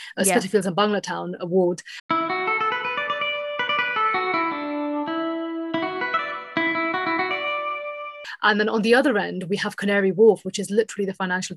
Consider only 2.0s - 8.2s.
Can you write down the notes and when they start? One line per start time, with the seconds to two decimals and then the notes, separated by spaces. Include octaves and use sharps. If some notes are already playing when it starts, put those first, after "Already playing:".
2.11 E4
2.30 F#4
2.47 A4
2.61 A4
2.72 B4
2.85 B4
2.97 D5
3.10 D5
3.21 D5
3.59 B4
3.69 D5
3.79 B4
3.96 A4
4.14 F#4
4.34 E4
4.51 D4
5.08 E4
5.74 E4
5.82 F#4
6.01 B4
6.14 E5
6.19 D5
6.57 E4
6.75 E4
6.94 F#4
7.07 E4
7.19 F#4
7.31 D5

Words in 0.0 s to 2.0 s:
Uh, yeah. Spitalfields and Banglatown ward,